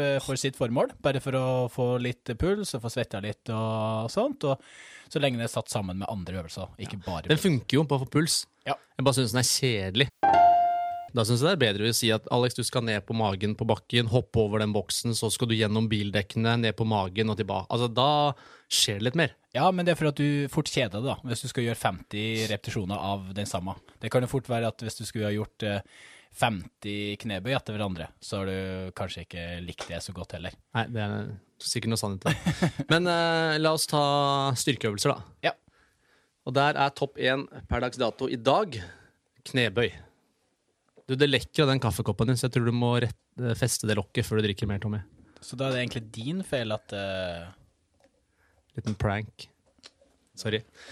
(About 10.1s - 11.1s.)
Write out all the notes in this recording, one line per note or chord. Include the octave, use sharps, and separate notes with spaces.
G5
A5
F5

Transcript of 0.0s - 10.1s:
for sitt formål. Bare for å få litt puls og få svetta litt og sånt. Og så lenge det er satt sammen med andre øvelser, ikke bare Den funker jo på å få puls. Ja. Jeg bare syns den er kjedelig.